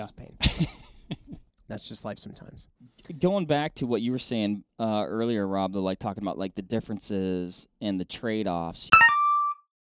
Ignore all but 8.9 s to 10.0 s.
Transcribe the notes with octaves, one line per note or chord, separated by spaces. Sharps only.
E6
A#5
D6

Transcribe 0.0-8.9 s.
it's a pain. That's just life sometimes. Going back to what you were saying uh, earlier, Rob, the like talking about like the differences and the trade offs.